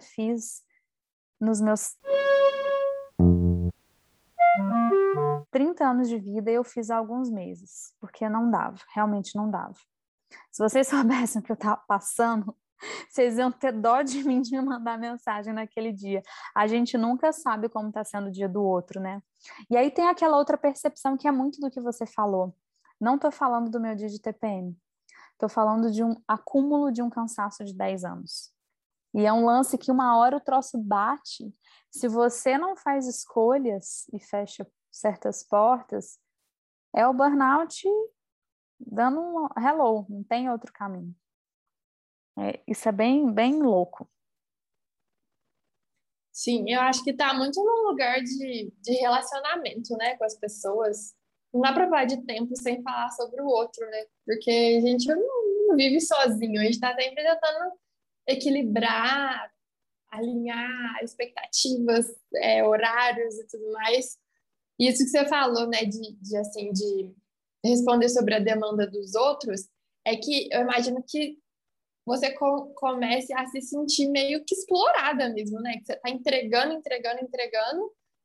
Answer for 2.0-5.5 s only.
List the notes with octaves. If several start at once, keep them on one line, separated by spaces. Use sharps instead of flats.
C#5
F2
F5
G3
A#3
G4
D3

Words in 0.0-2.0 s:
fiz nos meus